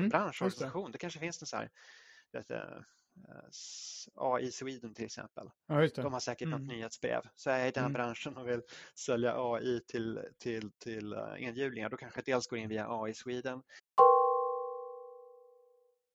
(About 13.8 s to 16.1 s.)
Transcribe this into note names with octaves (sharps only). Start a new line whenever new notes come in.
A#4 B4 G5 C6 C#6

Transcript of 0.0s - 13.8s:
Mm, Branschorganisation, det. kanske finns en så här, vet, eh, AI Sweden till exempel. Ja, De har säkert mm. något nyhetsbrev. Så är jag i den här mm. branschen och vill sälja AI till, till, till enhjulingar, då kanske jag dels går in via AI Sweden.